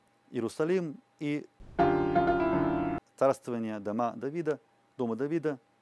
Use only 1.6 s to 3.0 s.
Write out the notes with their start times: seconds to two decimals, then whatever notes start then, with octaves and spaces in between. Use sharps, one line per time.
1.79 F#2 D3 F4 G4
2.15 F#2 D3 F4
2.27 F4
2.40 E4
2.53 F#2 D3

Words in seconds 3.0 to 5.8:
царствование дома Давида, дома Давида.